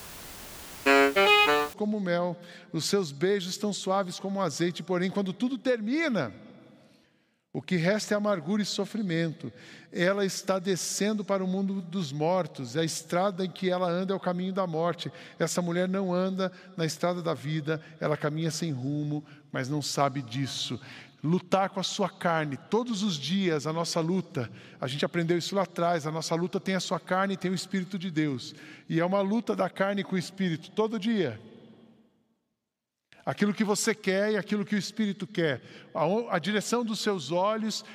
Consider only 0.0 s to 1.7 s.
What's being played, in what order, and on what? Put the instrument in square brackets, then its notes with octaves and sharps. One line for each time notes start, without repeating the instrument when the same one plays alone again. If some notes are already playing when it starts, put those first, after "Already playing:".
[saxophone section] C#3
G3
G#4
D3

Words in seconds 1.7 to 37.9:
como mel, os seus beijos tão suaves como azeite, porém, quando tudo termina, o que resta é amargura e sofrimento. Ela está descendo para o mundo dos mortos. A estrada em que ela anda é o caminho da morte. Essa mulher não anda na estrada da vida, ela caminha sem rumo, mas não sabe disso. Lutar com a sua carne, todos os dias a nossa luta, a gente aprendeu isso lá atrás, a nossa luta tem a sua carne e tem o Espírito de Deus. E é uma luta da carne com o Espírito, todo dia aquilo que você quer e aquilo que o Espírito quer, a, a direção dos seus olhos